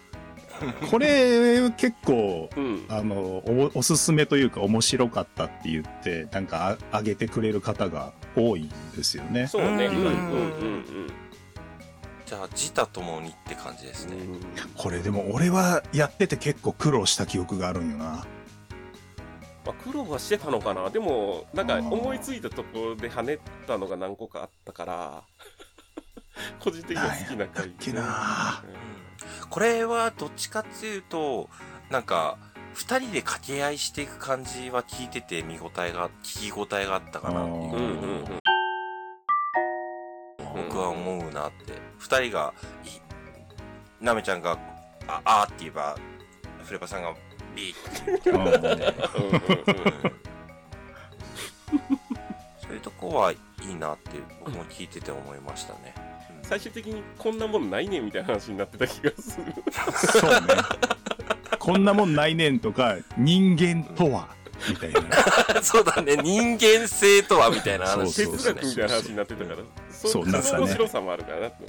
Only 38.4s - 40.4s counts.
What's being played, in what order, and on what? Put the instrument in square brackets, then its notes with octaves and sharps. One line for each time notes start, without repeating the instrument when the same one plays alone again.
[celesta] F#4 G5 A5 G6 F7 G7
D6 B6
F4 D#5 F#5 A#5 A#6